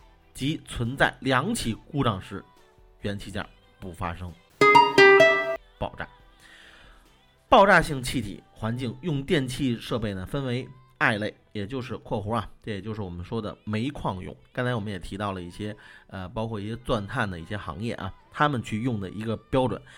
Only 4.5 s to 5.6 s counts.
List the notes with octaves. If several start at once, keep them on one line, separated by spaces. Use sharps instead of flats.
G#4
A#5
G4
E5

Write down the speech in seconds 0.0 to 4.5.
即存在两起故障时，元器件不发生